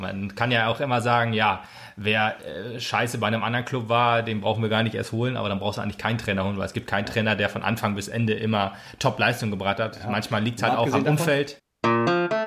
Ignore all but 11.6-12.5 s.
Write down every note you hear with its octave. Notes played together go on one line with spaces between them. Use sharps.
A#2
F3
A3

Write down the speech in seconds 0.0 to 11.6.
Man kann ja auch immer sagen, ja, wer äh, scheiße bei einem anderen Club war, den brauchen wir gar nicht erst holen, aber dann brauchst du eigentlich keinen Trainer holen, weil es gibt keinen Trainer, der von Anfang bis Ende immer Top-Leistung gebracht hat. Manchmal liegt es halt auch am davon- Umfeld.